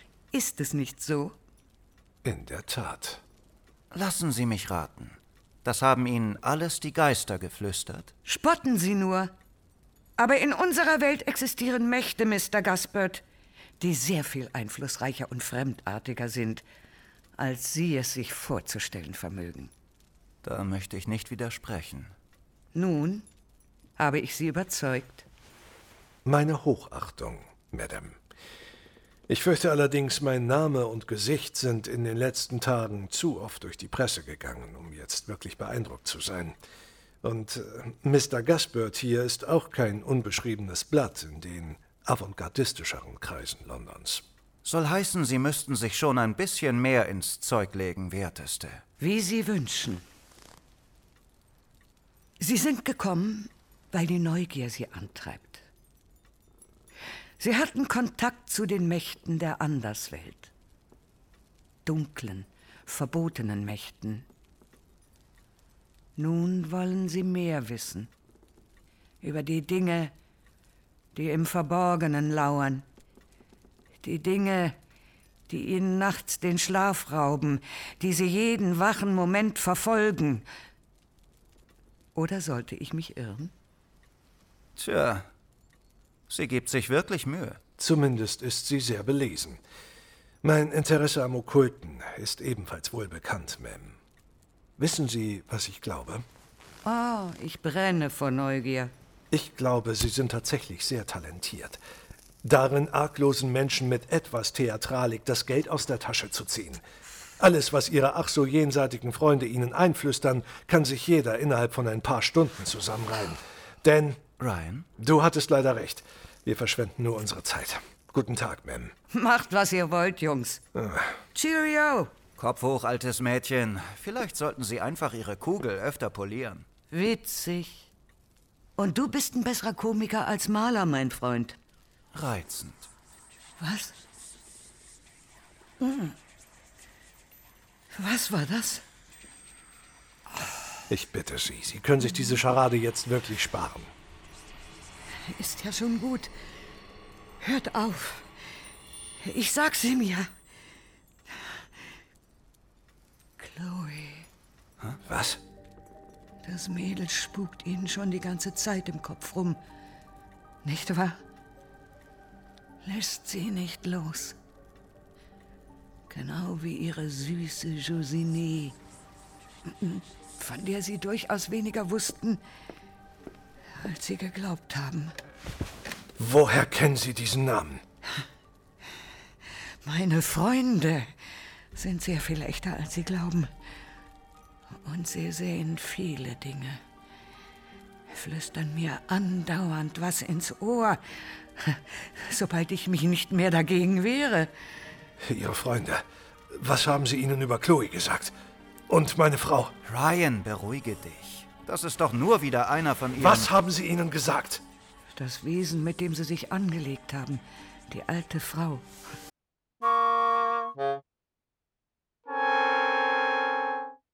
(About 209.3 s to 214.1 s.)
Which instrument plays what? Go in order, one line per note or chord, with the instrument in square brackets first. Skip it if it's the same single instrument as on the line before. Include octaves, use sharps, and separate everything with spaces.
[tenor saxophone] A#3 [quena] C#6
[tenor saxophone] C#3
[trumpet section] C4 C#4 A4 A#4 G#5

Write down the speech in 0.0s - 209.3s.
Ist es nicht so? In der Tat. Lassen Sie mich raten. Das haben Ihnen alles die Geister geflüstert? Spotten Sie nur. Aber in unserer Welt existieren Mächte, Mr. Gaspard, die sehr viel einflussreicher und fremdartiger sind, als Sie es sich vorzustellen vermögen. Da möchte ich nicht widersprechen. Nun, habe ich Sie überzeugt? Meine Hochachtung, Madame. Ich fürchte allerdings, mein Name und Gesicht sind in den letzten Tagen zu oft durch die Presse gegangen, um jetzt wirklich beeindruckt zu sein. Und äh, Mr. Gaspard hier ist auch kein unbeschriebenes Blatt in den avantgardistischeren Kreisen Londons. Soll heißen, Sie müssten sich schon ein bisschen mehr ins Zeug legen, Werteste. Wie Sie wünschen. Sie sind gekommen, weil die Neugier Sie antreibt. Sie hatten Kontakt zu den Mächten der Anderswelt. Dunklen, verbotenen Mächten. Nun wollen sie mehr wissen. Über die Dinge, die im Verborgenen lauern. Die Dinge, die ihnen nachts den Schlaf rauben, die sie jeden wachen Moment verfolgen. Oder sollte ich mich irren? Tja, Sie gibt sich wirklich Mühe. Zumindest ist sie sehr belesen. Mein Interesse am Okkulten ist ebenfalls wohl bekannt, Ma'am. Wissen Sie, was ich glaube? Oh, ich brenne vor Neugier. Ich glaube, Sie sind tatsächlich sehr talentiert. Darin arglosen Menschen mit etwas Theatralik das Geld aus der Tasche zu ziehen. Alles, was Ihre ach so jenseitigen Freunde Ihnen einflüstern, kann sich jeder innerhalb von ein paar Stunden zusammenreihen. Denn, Ryan? du hattest leider recht. Wir verschwenden nur unsere Zeit. Guten Tag, Mem. Macht, was ihr wollt, Jungs. Cheerio. Kopf hoch, altes Mädchen. Vielleicht sollten Sie einfach Ihre Kugel öfter polieren. Witzig. Und du bist ein besserer Komiker als Maler, mein Freund. Reizend. Was? Hm. Was war das? Ich bitte Sie, Sie können sich diese Scharade jetzt wirklich sparen. Ist ja schon gut. Hört auf. Ich sag's ihm ja. Chloe, Was? das Mädel spukt Ihnen schon die ganze Zeit im Kopf rum. Nicht wahr? Lässt sie nicht los. Genau wie ihre süße Josiné, von der Sie durchaus weniger wussten, als Sie geglaubt haben. Woher kennen Sie diesen Namen? Meine Freunde sind sehr viel echter, als Sie glauben. Und sie sehen viele Dinge. Flüstern mir andauernd was ins Ohr, sobald ich mich nicht mehr dagegen wehre. Ihre Freunde. Was haben Sie ihnen über Chloe gesagt? Und meine Frau. Ryan, beruhige dich. Das ist doch nur wieder einer von ihren... Was haben Sie ihnen gesagt? Das Wesen, mit dem sie sich angelegt haben, die alte Frau.